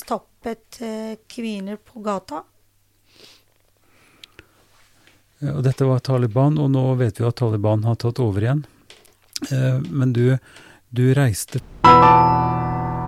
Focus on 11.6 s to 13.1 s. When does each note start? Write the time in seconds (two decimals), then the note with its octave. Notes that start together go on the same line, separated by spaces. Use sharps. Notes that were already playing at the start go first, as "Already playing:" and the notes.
11.84 E2 B2 B3 B5 E6
12.02 A5 D6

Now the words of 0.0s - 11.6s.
stoppet eh, kvinner på gata. Ja, Og dette var Taliban, og nå vet vi at Taliban har tatt over igjen. Eh, men du, du reiste